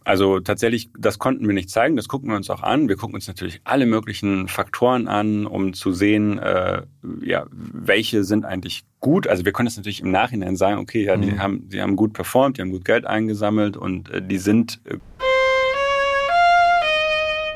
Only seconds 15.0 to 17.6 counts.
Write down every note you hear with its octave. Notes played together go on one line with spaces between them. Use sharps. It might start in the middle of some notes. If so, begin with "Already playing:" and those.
C5
C#5
F5
D#5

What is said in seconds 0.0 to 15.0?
Also tatsächlich, das konnten wir nicht zeigen, das gucken wir uns auch an. Wir gucken uns natürlich alle möglichen Faktoren an, um zu sehen, äh, ja, welche sind eigentlich gut. Also wir können es natürlich im Nachhinein sagen, okay, ja, die mhm. haben, die haben gut performt, die haben gut Geld eingesammelt und äh, die sind, äh,